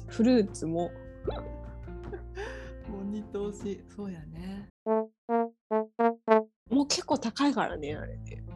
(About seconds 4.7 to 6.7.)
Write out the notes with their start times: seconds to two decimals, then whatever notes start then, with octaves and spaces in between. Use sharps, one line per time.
4.87 A3
5.29 A#3
5.71 A3
6.00 A#3
6.28 A3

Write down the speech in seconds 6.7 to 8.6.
もう結構高いからねあれね。